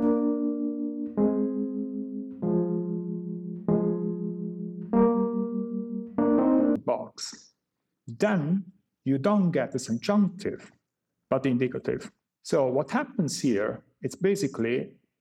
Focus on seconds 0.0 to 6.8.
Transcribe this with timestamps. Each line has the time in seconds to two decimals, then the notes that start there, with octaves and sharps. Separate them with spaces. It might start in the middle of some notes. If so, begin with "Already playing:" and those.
Already playing: A#3 D4
1.18 G#3 C4
2.42 F3 G#3
3.68 F3 G#3
4.93 G3 A#3
6.18 A#3 D4
6.38 C4 D#4
6.59 A#3 D4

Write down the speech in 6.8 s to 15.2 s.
box, then you don't get the subjunctive, but the indicative. So what happens here it's basically